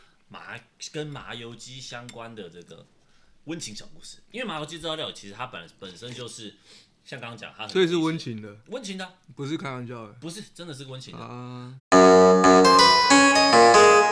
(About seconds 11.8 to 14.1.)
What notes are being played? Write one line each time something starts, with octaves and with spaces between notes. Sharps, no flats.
F#2
F#2
C5
B4
C#4
D#5
A#2
G#3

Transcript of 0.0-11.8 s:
麻跟麻油鸡相关的这个温情小故事。因为麻油鸡这道料理其实它本本身就是像刚刚讲，它很所以是温情的，温情的啊，不是开玩笑的不是真的是温情的。啊。